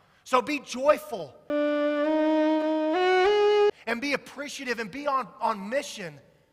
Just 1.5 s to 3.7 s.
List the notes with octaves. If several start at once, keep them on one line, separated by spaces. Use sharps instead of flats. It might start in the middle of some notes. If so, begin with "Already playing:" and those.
Already playing: D4
D#4
D#4
F#4
G#4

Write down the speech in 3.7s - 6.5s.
and be appreciative and be on, on mission